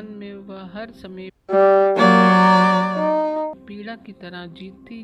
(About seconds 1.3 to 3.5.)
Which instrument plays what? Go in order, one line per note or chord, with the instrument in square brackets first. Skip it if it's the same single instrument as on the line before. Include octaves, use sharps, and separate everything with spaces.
[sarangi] G3
[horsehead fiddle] F#3 D5 [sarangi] A#3
[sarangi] A#5
D#4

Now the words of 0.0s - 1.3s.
में वह हर समय